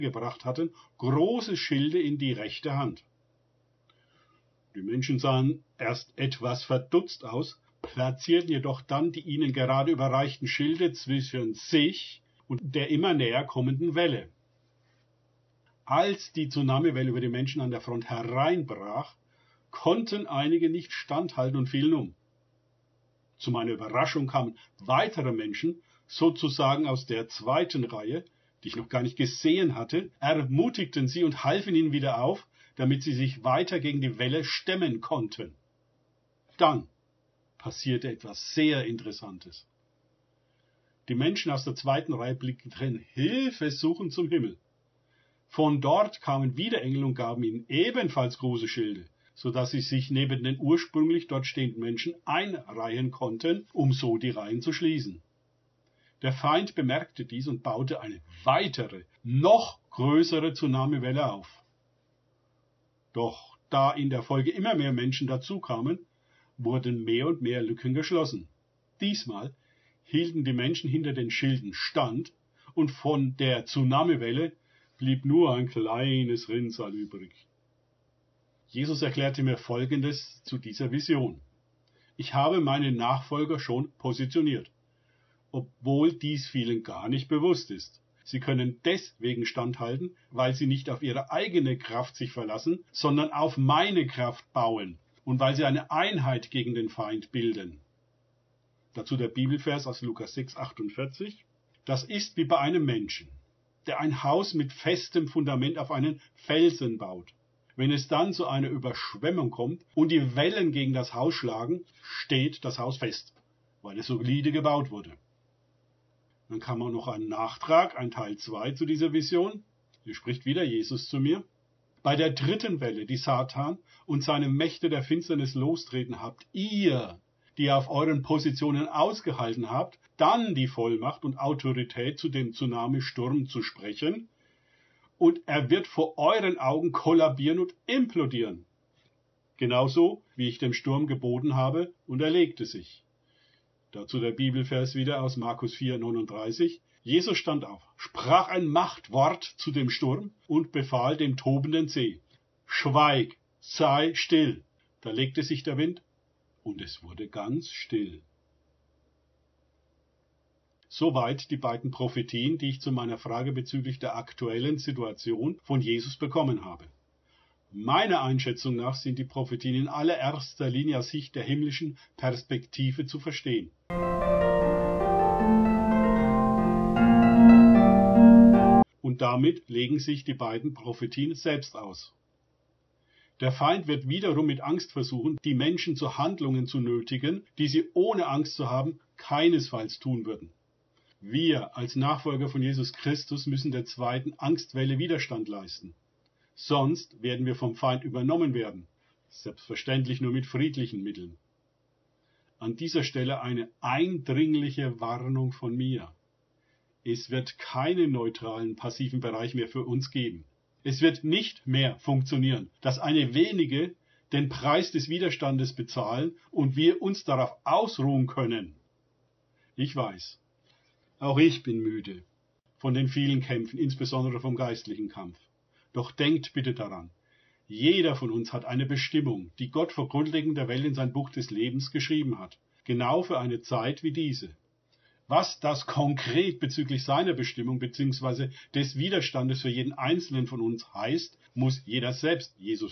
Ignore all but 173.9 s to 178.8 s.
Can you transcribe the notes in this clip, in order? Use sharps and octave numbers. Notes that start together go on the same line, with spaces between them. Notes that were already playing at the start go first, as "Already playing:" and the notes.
Already playing: F3 C5
E5
F3 D5
A#4
F3 D4
D4
F3 G4
A4
A3 A4
E5
A3
C5
A#4
C3 C5
F3
A#2 F5
E5
A#3
E5
G3 D5
A#3
A#2 G4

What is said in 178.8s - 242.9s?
und damit legen sich die beiden Prophetien selbst aus. Der Feind wird wiederum mit Angst versuchen, die Menschen zu Handlungen zu nötigen, die sie ohne Angst zu haben keinesfalls tun würden. Wir als Nachfolger von Jesus Christus müssen der zweiten Angstwelle Widerstand leisten. Sonst werden wir vom Feind übernommen werden, Selbstverständlich nur mit friedlichen Mitteln. An dieser Stelle eine eindringliche Warnung von mir. Es wird keinen neutralen passiven Bereich mehr für uns geben. Es wird nicht mehr funktionieren, dass eine wenige den Preis des Widerstandes bezahlen und wir uns darauf ausruhen können. Ich weiß, auch ich bin müde von den vielen Kämpfen, insbesondere vom geistlichen Kampf. Doch denkt bitte daran, jeder von uns hat eine Bestimmung, die Gott vor Grundlegung der Welt in sein Buch des Lebens geschrieben hat, genau für eine Zeit wie diese. Was das konkret bezüglich seiner Bestimmung bzw. des Widerstandes für jeden Einzelnen von uns heißt, muss jeder selbst Jesus